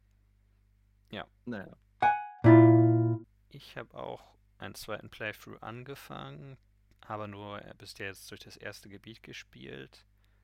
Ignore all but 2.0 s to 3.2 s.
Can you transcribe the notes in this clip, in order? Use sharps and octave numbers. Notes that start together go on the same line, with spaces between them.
F#5 G#5
A#2 E4 F4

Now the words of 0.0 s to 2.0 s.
Naja.